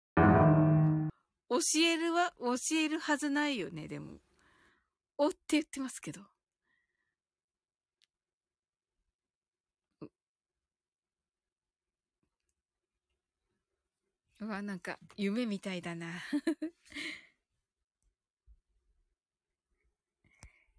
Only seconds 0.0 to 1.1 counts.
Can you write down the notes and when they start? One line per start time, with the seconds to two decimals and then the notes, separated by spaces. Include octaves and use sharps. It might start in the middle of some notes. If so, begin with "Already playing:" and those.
0.17 E2
0.23 G#2
0.28 E2
0.34 A2
0.40 D#3